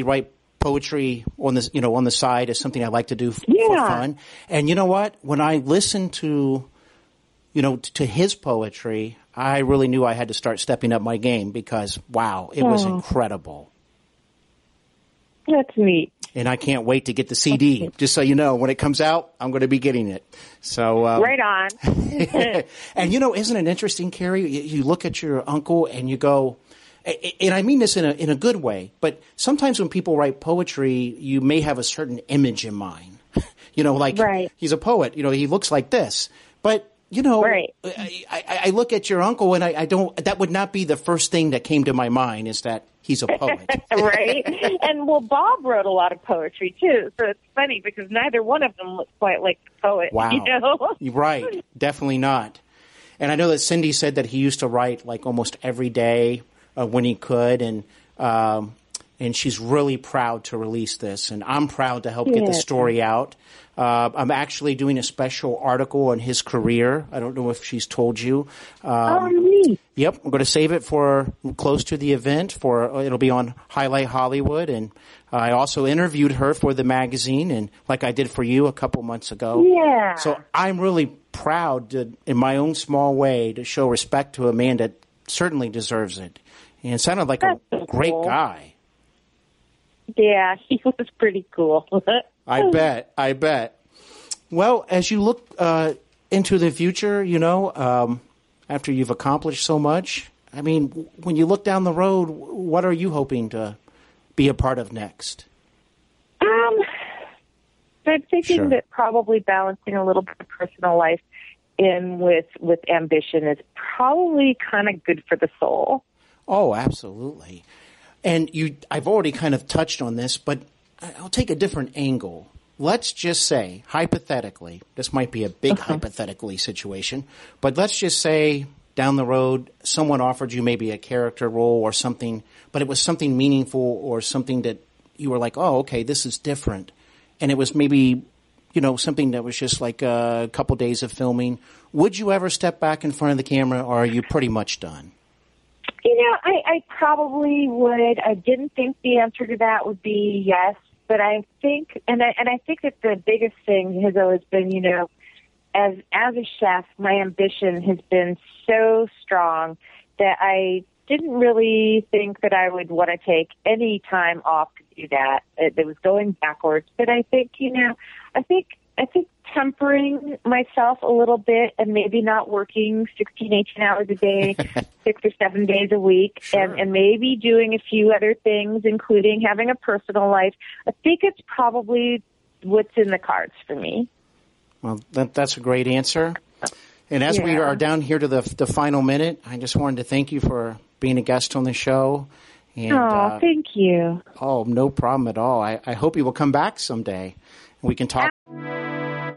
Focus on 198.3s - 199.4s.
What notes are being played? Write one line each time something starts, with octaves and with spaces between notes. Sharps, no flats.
D3 B3 E4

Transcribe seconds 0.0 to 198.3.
write poetry on this, you know, on the side as something I like to do f- for fun. And you know what? When I listened to, you know, t- to his poetry, I really knew I had to start stepping up my game because wow, it was Oh. incredible That's neat. And I can't wait to get the CD. Just so you know, when it comes out, I'm going to be getting it. So, um, Right on. and you know, isn't it interesting, Carrie? You, you look at your uncle and you go, and I mean this in a in a good way. But sometimes when people write poetry, you may have a certain image in mind. you know, like Right. he's a poet. You know, he looks like this. But you know, Right. I, I, I look at your uncle and I, I don't. That would not be the first thing that came to my mind. Is that he's a poet? right? And well, Bob wrote a lot of poetry too, so it's funny because neither one of them looks quite like a poet. Wow. You know? Right. Definitely not. And I know that Cindy said that he used to write like almost every day uh, when he could, and um, and she's really proud to release this, and I'm proud to help get the story out. Uh, I'm actually doing a special article on his career. I don't know if she's told you. Um, oh, neat. Yep, I'm going to save it for close to the event. For it'll be on Highlight Hollywood, and I also interviewed her for the magazine, and like I did for you a couple months ago. Yeah. So I'm really proud to, in my own small way, to show respect to a man that certainly deserves it, and sounded like a That's so great cool. guy. Yeah, he was pretty cool. I bet. I bet. Well, as you look uh, into the future, you know, um, after you've accomplished so much, I mean, when you look down the road, what are you hoping to be a part of next? Um, I'm thinking Sure. that probably balancing a little bit of personal life in with with ambition is probably kind of good for the soul. Oh, absolutely. And you, I've already kind of touched on this, but I'll take a different angle. Let's just say, hypothetically, this might be a big hypothetically situation, but let's just say down the road, someone offered you maybe a character role or something, but it was something meaningful or something that you were like, oh, okay, this is different. And it was maybe, you know, something that was just like a couple days of filming. Would you ever step back in front of the camera or are you pretty much done? You know, I, I probably would. I didn't think the answer to that would be yes, but I think, and I and I think that the biggest thing has always been, you know, as as a chef, my ambition has been so strong that I didn't really think that I would want to take any time off to do that. It, it was going backwards, but I think, you know, I think I think tempering myself a little bit and maybe not working 16, 18 hours a day, six or seven days a week, and, and maybe doing a few other things, including having a personal life. I think it's probably what's in the cards for me. Well, that, that's a great answer. And as we are down here to the the final minute, I just wanted to thank you for being a guest on the show. And oh, uh, thank you. oh, no problem at all. I, I hope you will come back someday. We can talk.